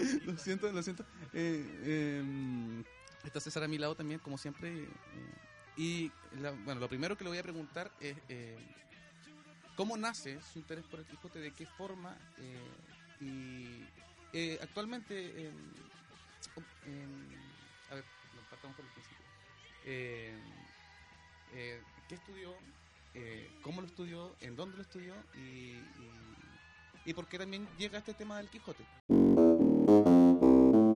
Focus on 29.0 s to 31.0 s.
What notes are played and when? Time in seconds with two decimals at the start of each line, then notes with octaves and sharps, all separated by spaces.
29.09 F#1
29.36 E2
29.58 D#1
29.87 G#2
30.05 F2
30.41 C2
30.73 A2